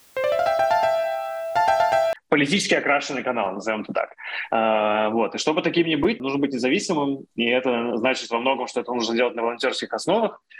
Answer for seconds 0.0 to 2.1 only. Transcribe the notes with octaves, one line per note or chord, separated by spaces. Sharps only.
C5
D5
E5
F5
E5 G5
E5 G5
F5 A5
E5 G5
F5 A5
E5 G5
F5 A5
E5 G5